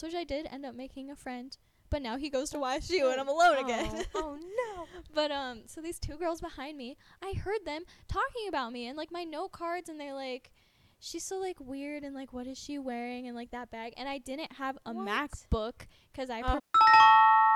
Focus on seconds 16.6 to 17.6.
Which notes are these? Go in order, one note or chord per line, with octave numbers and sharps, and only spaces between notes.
E6
A5
A#6
A5
C#6